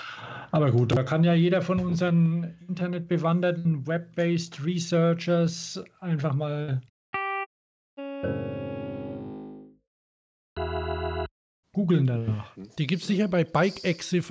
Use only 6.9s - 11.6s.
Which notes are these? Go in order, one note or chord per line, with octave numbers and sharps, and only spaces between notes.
G4
C#4
G#1 F#2 A2 C#3 A#4 C5 D5
E2 F#4 G#4 E5 F5 B5